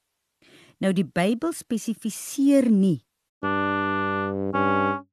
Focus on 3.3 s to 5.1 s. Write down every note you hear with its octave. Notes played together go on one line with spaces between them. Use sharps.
G2 D4
G2 C#4